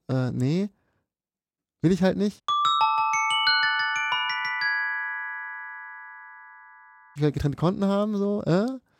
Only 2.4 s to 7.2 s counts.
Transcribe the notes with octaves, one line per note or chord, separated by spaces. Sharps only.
D6
E6
A5
A5
C#7
F#7
F#6
A6
A6
D7
B5
B6
B6
G#6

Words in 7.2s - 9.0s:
Ich will getrennte Konten haben, so, äh.